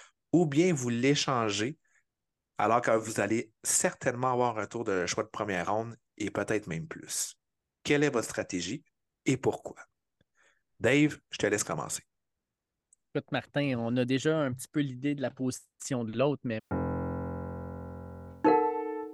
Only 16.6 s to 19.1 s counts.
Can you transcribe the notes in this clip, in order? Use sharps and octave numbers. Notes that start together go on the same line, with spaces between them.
F1
D#4 A4 A#4 F#5